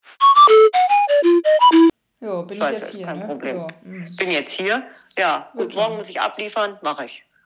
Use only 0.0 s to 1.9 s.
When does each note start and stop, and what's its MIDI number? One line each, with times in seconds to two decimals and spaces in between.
0.21 0.34 85
0.35 0.46 86
0.49 0.66 69
0.73 0.88 78
0.89 1.05 80
1.08 1.20 74
1.24 1.38 65
1.44 1.58 75
1.60 1.69 83
1.72 1.87 64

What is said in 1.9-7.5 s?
Ja, bin ich jetzt hier. Kein ne? Problem. Ja. Mhm. Bin jetzt hier. Ja, gut, gut morgen muss ich abliefern, mache ich.